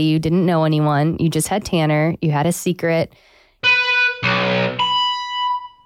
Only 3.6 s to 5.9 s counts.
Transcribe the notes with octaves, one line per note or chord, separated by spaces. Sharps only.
B4
B1
B5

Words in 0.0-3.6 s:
You didn't know anyone. You just had Tanner. You had a secret.